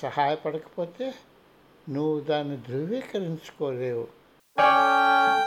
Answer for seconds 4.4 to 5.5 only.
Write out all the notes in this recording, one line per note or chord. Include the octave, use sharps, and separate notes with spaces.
C#4 A4 C#5 D5 G5 G#5